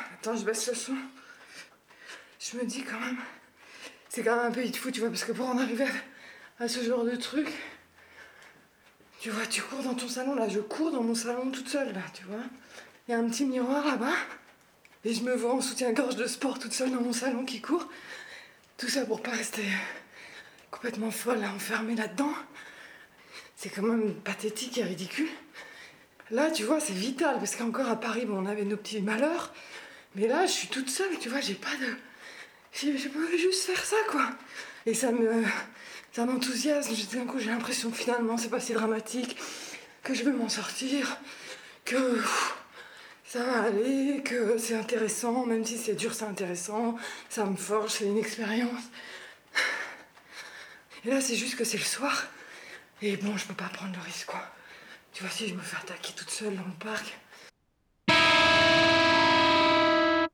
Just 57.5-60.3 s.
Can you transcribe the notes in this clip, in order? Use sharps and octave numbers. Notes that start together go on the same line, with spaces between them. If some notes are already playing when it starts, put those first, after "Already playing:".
D#4 E4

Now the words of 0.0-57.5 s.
Attends, je baisse le son. Je me dis quand même. C'est quand même un peu de fou, tu vois, parce que pour en arriver à, à ce genre de truc. Tu vois, tu cours dans ton salon, là, je cours dans mon salon toute seule, là, tu vois. Il y a un petit miroir là-bas. Et je me vois en soutien-gorge de sport toute seule dans mon salon qui court. Tout ça pour pas rester complètement folle, enfermée là-dedans. C'est quand même pathétique et ridicule. Là, tu vois, c'est vital, parce qu'encore à Paris, bon, on avait nos petits malheurs. Mais là, je suis toute seule, tu vois, j'ai pas de. Je peux juste faire ça, quoi. Et ça me. Ça m'enthousiasme. D'un coup, j'ai l'impression que finalement, c'est pas si dramatique, que je vais m'en sortir, que. Ça va aller, que c'est intéressant, même si c'est dur, c'est intéressant. Ça me forge, c'est une expérience. Et là, c'est juste que c'est le soir. Et bon, je peux pas prendre le risque, quoi. Tu vois, si je me fais attaquer toute seule dans le parc,